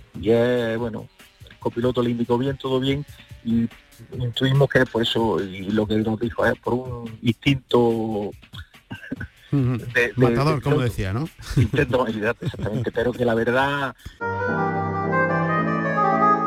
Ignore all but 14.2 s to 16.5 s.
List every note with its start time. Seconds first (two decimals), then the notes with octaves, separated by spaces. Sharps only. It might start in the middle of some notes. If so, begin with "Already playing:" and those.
14.21 G2 A#4
14.39 B4
14.47 E3 G3 A#3 D4
14.57 G4
14.75 G2 G4
14.93 G4
15.03 E3 G3 A#3 D4
15.12 C5
15.29 E3 D5
15.48 D#5
15.57 A3 C#4 E4
15.66 D5
15.84 E3 C#5
15.96 G#4
16.03 G4
16.11 A3 C#4 E4
16.21 G#4